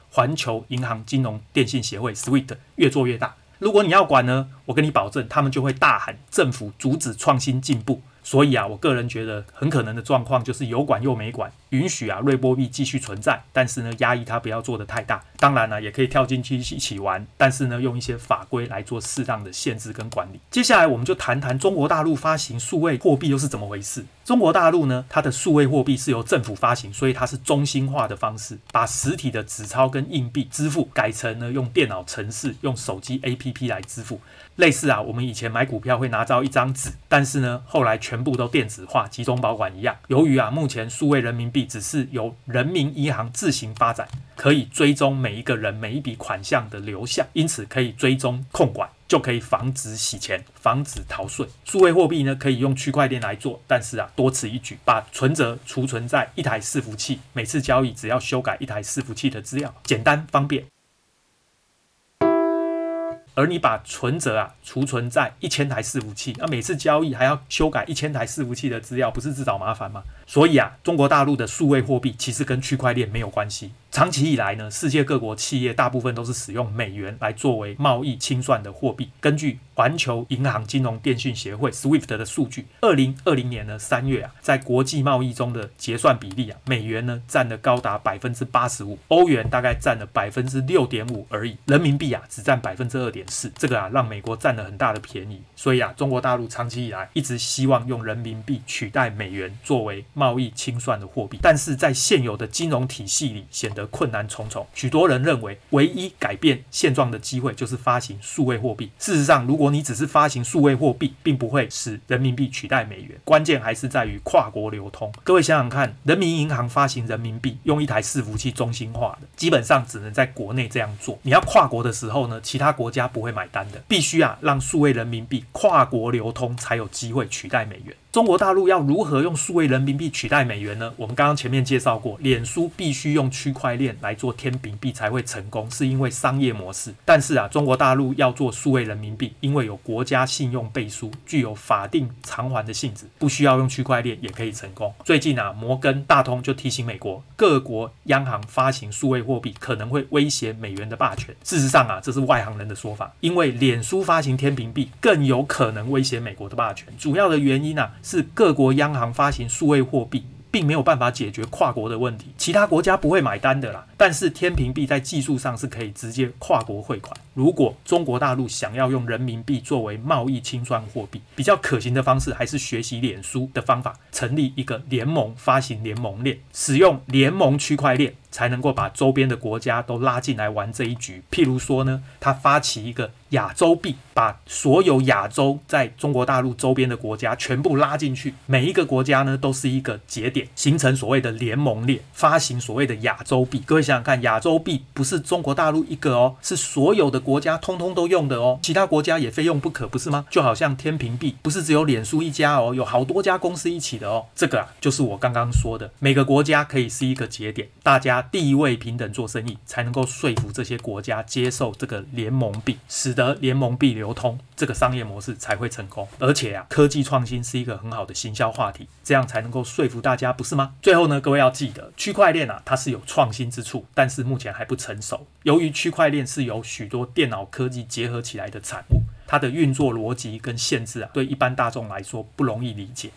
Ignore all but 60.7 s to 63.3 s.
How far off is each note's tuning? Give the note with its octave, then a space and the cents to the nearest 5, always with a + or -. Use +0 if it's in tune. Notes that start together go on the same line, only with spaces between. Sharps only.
E4 +0 G4 -30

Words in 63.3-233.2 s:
而你把存折啊储存在一千台伺服器，那每次交易还要修改一千台伺服器的资料，不是自找麻烦吗？所以啊，中国大陆的数位货币其实跟区块链没有关系。长期以来呢，世界各国企业大部分都是使用美元来作为贸易清算的货币。根据环球银行金融电讯协会 SWIFT 的数据，二零二零年呢三月啊，在国际贸易中的结算比例啊，美元呢占了高达百分之八十五，欧元大概占了百分之六点五而已，人民币啊只占百分之二点四。这个啊让美国占了很大的便宜。所以啊，中国大陆长期以来一直希望用人民币取代美元作为贸易清算的货币，但是在现有的金融体系里显得困难重重。许多人认为，唯一改变现状的机会就是发行数位货币。事实上，如果你只是发行数位货币，并不会使人民币取代美元。关键还是在于跨国流通。各位想想看，人民银行发行人民币，用一台伺服器中心化的，基本上只能在国内这样做。你要跨国的时候呢，其他国家不会买单的。必须啊，让数位人民币跨国流通，才有机会取代美元。中国大陆要如何用数位人民币取代美元呢？我们刚刚前面介绍过，脸书必须用区块链来做天平币才会成功，是因为商业模式。但是啊，中国大陆要做数位人民币，因为有国家信用背书，具有法定偿还的性质，不需要用区块链也可以成功。最近啊，摩根大通就提醒美国各国央行发行数位货币可能会威胁美元的霸权。事实上啊，这是外行人的说法，因为脸书发行天平币更有可能威胁美国的霸权。主要的原因啊。是各国央行发行数位货币，并没有办法解决跨国的问题，其他国家不会买单的啦。但是天平币在技术上是可以直接跨国汇款。如果中国大陆想要用人民币作为贸易清算货币，比较可行的方式还是学习脸书的方法，成立一个联盟，发行联盟链，使用联盟区块链。才能够把周边的国家都拉进来玩这一局。譬如说呢，他发起一个亚洲币，把所有亚洲在中国大陆周边的国家全部拉进去，每一个国家呢都是一个节点，形成所谓的联盟链，发行所谓的亚洲币。各位想想看，亚洲币不是中国大陆一个哦，是所有的国家通通都用的哦，其他国家也非用不可，不是吗？就好像天平币不是只有脸书一家哦，有好多家公司一起的哦。这个啊，就是我刚刚说的，每个国家可以是一个节点，大家。地位平等做生意，才能够说服这些国家接受这个联盟币，使得联盟币流通，这个商业模式才会成功。而且啊，科技创新是一个很好的行销话题，这样才能够说服大家，不是吗？最后呢，各位要记得，区块链啊，它是有创新之处，但是目前还不成熟。由于区块链是由许多电脑科技结合起来的产。它的运作逻辑跟限制啊，对一般大众来说不容易理解。